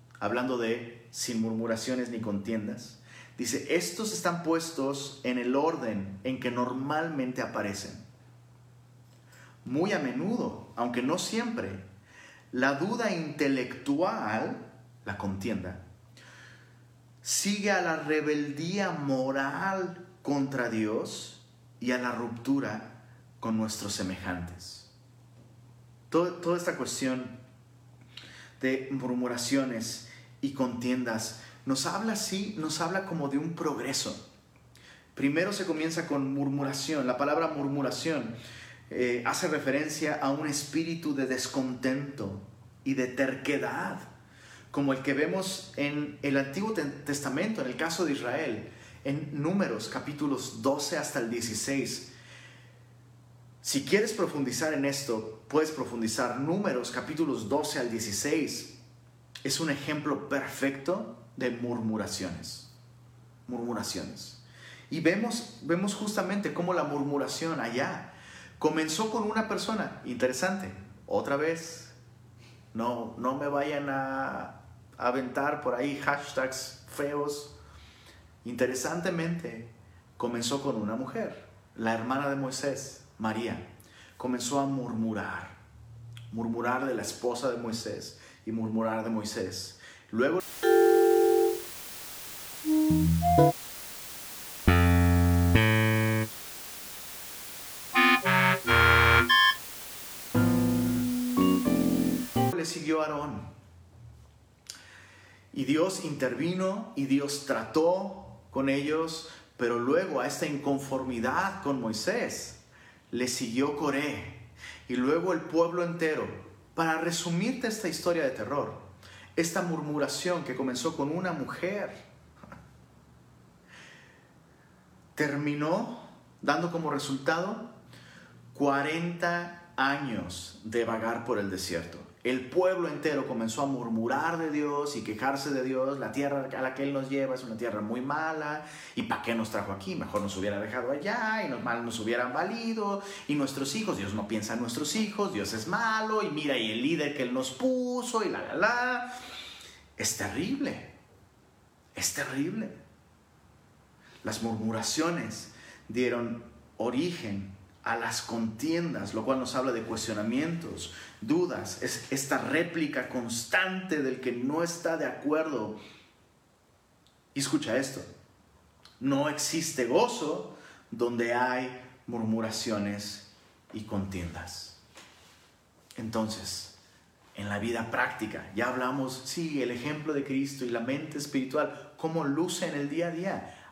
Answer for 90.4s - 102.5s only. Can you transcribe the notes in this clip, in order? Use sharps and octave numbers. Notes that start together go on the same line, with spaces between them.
F4 G4 A4 G5
D#4
E2
F5
D3 E4 B4
F2
A2
B3 C4 F4
C3 F#3
E2 A#2 A#4
C6 C#6 G#6 A6
A1 F3 B3 F6
F#2 C#6 F7
F1 D5
A#2 C4 G4 F#7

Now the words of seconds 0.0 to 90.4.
hablando de sin murmuraciones ni contiendas, dice, estos están puestos en el orden en que normalmente aparecen. Muy a menudo, aunque no siempre, la duda intelectual, la contienda, sigue a la rebeldía moral contra Dios y a la ruptura con nuestros semejantes toda esta cuestión de murmuraciones y contiendas nos habla así, nos habla como de un progreso. Primero se comienza con murmuración. La palabra murmuración eh, hace referencia a un espíritu de descontento y de terquedad, como el que vemos en el Antiguo Testamento, en el caso de Israel, en Números capítulos 12 hasta el 16. Si quieres profundizar en esto, puedes profundizar. Números capítulos 12 al 16 es un ejemplo perfecto de murmuraciones. Murmuraciones. Y vemos, vemos justamente cómo la murmuración allá comenzó con una persona. Interesante. Otra vez. No, no me vayan a aventar por ahí hashtags feos. Interesantemente, comenzó con una mujer, la hermana de Moisés, María. Comenzó a murmurar, murmurar de la esposa de Moisés y murmurar de Moisés. Luego